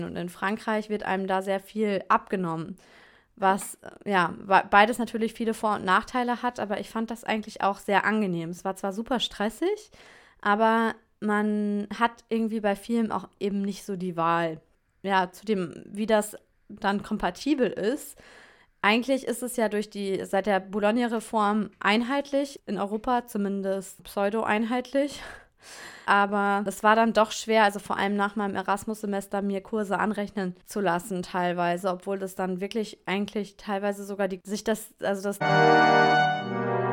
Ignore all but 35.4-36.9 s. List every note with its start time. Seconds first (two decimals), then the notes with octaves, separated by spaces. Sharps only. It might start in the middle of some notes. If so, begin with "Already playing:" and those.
Already playing: D#3 G3 A#3 D4 F#5
36.31 B2 G3 A#3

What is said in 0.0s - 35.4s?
Und in Frankreich wird einem da sehr viel abgenommen was ja beides natürlich viele Vor- und Nachteile hat, aber ich fand das eigentlich auch sehr angenehm. Es war zwar super stressig, aber man hat irgendwie bei vielen auch eben nicht so die Wahl. Ja, zu dem, wie das dann kompatibel ist, eigentlich ist es ja durch die, seit der Bologna-Reform einheitlich, in Europa zumindest pseudo-einheitlich. Aber es war dann doch schwer, also vor allem nach meinem Erasmus-Semester, mir Kurse anrechnen zu lassen, teilweise, obwohl das dann wirklich eigentlich teilweise sogar die, sich das, also das